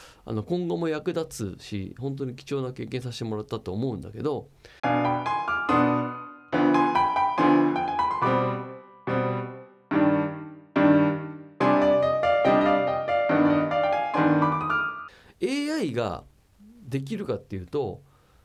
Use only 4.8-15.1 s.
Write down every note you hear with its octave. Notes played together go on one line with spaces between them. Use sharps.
B2 B3 D4 F5 G#5
G5 B5
G#5 C6
D6 F6
B2 B3 D4 C6 D#6
D2 D3 F3 B3
G#5 C6
G5 B5
G5 B5
D2 D3 F3 B3 G#5 C6
G5
G#5
B5
C6
B2 G3 C4 B5 D6
B2 G3 C4
G2 D#3 G3 D4
G2 D#3 G3 D4
C3 G3 D4 G#5 C6
D5
D#5
D5 F5
C3 G3 D4 D#5 G5
D#5
D5 F5
D#5 G5
D5 F5
G2 D#3 B3 D4 D#5
D5
D#5
D5 F5
G5
F5 G#5
G2 D#3 B3 D4 G#5 C6
B5 D6
D6
D#6
D6 F6